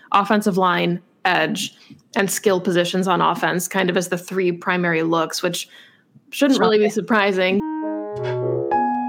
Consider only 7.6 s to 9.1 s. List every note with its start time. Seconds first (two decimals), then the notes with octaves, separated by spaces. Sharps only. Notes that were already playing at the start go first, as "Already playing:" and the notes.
Already playing: D#4
7.82 G#3
8.13 B2
8.41 C#2
8.71 B3 G#5